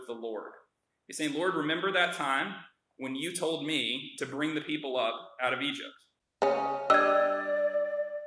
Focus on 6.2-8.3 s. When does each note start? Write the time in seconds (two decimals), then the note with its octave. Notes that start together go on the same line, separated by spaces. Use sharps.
6.42 C#3 C#4
6.90 G3 D4 D5 D#5 E6 G#6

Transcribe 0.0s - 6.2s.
the Lord. He's saying, Lord, remember that time when you told me to bring the people up out of Egypt.